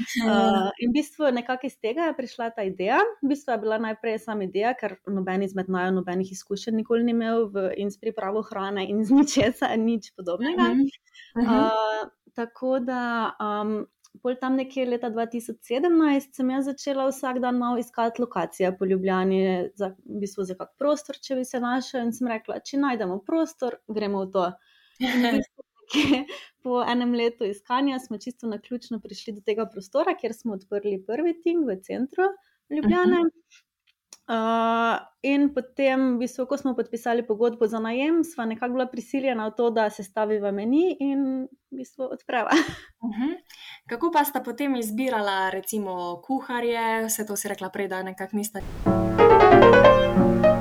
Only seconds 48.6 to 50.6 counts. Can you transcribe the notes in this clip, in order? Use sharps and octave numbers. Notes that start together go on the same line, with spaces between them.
A2 F#3
G#4 A#4
G4 A4
F#4 G#4
A#2 G3 F4 G4
A#4 C5
B4 C#5
C5 D5
A#2 F#3
D#5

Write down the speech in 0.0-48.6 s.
Uh, in v bistvu nekako iz tega je prišla ta ideja. V bistvu je bila najprej sama ideja, ker noben izmed najo nobenih izkušenj nikoli ni imel v, in s pripravo hrane in z ničesa, nič podobnega. Uh, tako da. Um, Pol tam nekje leta 2017 sem jaz začela vsak dan malo iskati lokacije po Ljubljani, za, v bistvu za kak prostor, če bi se našel. In sem rekla, če najdemo prostor, gremo v to. Po enem letu iskanja smo čisto na ključno prišli do tega prostora, kjer smo odprli prvi ting v centru Ljubljane. Uh -huh. Uh, in potem, v bistvu, ko smo podpisali pogodbo za najem, smo nekako bila prisiljena v to, da se stavi v meni in v bistvu odpreva. Uh -huh. Kako pa sta potem izbirala, recimo, kuharje, vse to si rekla prej, da nekako nista